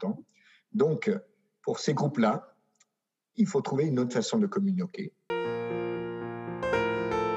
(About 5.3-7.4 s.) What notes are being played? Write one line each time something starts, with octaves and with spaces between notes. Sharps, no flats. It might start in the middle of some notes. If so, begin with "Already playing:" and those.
Already playing: F3 A#4
A#2
F3
F3
A#2
F3
C5
A2 A#4
F3
A4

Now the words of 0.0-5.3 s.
temps. Donc, pour ces groupes-là, il faut trouver une autre façon de communiquer.